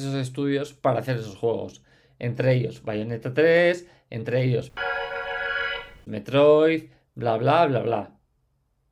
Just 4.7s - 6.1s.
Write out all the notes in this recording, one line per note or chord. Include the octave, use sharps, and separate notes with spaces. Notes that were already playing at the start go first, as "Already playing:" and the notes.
A#4 C#5 F#5 G#5 B5